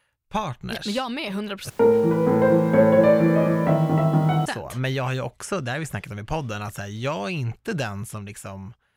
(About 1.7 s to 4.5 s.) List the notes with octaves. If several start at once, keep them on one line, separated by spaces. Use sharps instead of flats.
A2 A#4
E3
B4
A2
C5
E3
A2 C#5
E3 C#5
D5
E3
D#5
E3
D#3 E5
D#3
E5
D#3
F#5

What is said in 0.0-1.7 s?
partners. Men jag med, 100 så.